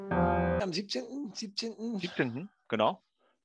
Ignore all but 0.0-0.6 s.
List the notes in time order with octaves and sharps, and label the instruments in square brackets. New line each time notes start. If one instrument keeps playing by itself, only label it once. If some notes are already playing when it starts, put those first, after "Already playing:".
Already playing: [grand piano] G3
[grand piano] E2 [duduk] F3